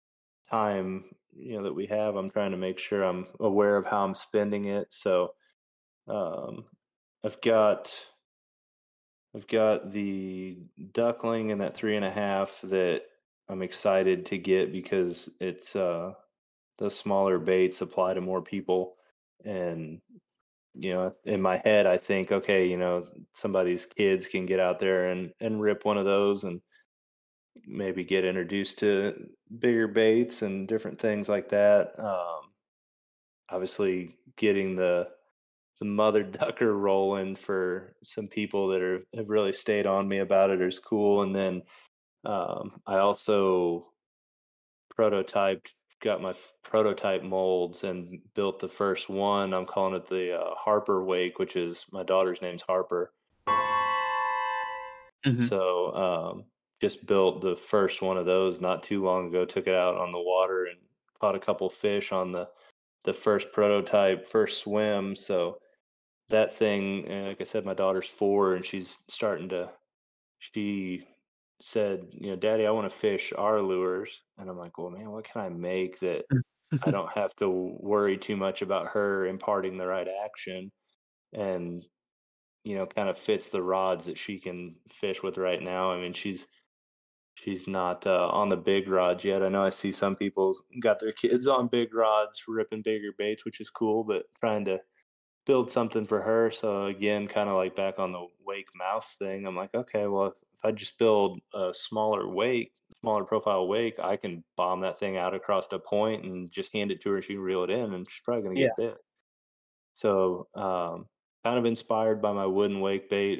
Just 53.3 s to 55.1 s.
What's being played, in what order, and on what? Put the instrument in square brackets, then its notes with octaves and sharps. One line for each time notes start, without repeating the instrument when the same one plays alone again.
[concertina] C5 A5 B5 [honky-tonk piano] C#6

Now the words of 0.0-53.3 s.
time, you know, that we have, I'm trying to make sure I'm aware of how I'm spending it. So um, I've got I've got the duckling and that three and a half that I'm excited to get because it's uh, the smaller baits apply to more people. And, you know, in my head, I think, okay, you know, somebody's kids can get out there and, and rip one of those and maybe get introduced to bigger baits and different things like that. Um, obviously, getting the the mother ducker rolling for some people that are have really stayed on me about it is cool. And then um, I also prototyped, got my f- prototype molds and built the first one. I'm calling it the uh, Harper Wake, which is my daughter's name's Harper.